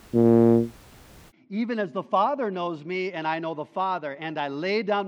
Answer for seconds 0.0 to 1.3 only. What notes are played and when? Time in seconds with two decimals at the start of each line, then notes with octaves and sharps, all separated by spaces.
0.14 A#2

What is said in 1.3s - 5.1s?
Even as the Father knows me, and I know the Father, and I lay down